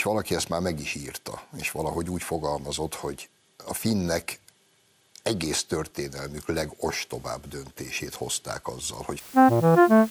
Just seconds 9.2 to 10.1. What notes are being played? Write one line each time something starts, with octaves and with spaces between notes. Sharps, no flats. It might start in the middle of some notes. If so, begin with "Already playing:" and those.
C4
A#2
E3
F4
A3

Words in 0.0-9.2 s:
valaki ezt már meg is írta, és valahogy úgy fogalmazott, hogy a finnek egész történelmük legostobább döntését hozták azzal, hogy